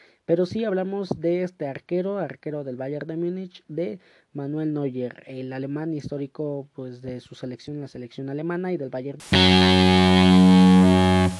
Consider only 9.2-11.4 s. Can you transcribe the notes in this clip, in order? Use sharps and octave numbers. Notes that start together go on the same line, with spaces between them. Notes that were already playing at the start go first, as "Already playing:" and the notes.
F#2 F#3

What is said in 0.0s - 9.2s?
Pero sí hablamos de este arquero, arquero del Bayern de Múnich, de Manuel Neuer, el alemán histórico pues de su selección, la selección alemana y del Bayern